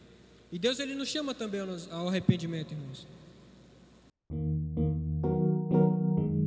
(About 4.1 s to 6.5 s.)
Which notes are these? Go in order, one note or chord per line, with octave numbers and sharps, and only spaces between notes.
E2 D#3 A#3
E2 D#3 A#3
D#3 F#3 B3 F#4 A#4
D#3 F#3 B3 F#4 A#4
F#2 D#3 G#3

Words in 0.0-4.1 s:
E Deus ele nos chama também ao arrependimento, irmãos.